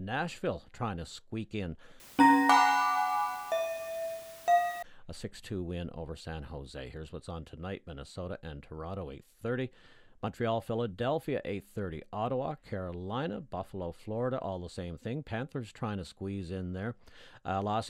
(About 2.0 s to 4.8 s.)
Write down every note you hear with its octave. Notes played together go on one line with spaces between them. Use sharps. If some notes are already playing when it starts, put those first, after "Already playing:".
C#4 A#5 A#6
F#5 G#5 B5 D6 F#6
E5
F5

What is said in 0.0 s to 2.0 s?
Nashville trying to squeak in